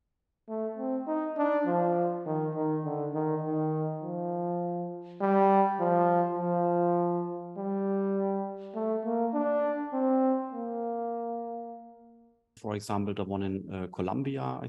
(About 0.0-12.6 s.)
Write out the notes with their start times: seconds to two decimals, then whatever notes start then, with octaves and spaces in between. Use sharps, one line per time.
0.49 A3
0.77 C4
1.08 D#4
1.38 D4
1.66 F3
2.26 D#3
2.55 D#3
2.84 D3
3.15 D#3
3.43 D#3
4.03 F3
5.21 G3
5.80 F3
6.39 F3
7.57 G3
8.75 A3
9.05 A#3
9.34 D4
9.93 C4
10.52 A#3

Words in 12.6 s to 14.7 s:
For example, the one in uh, Colombia, I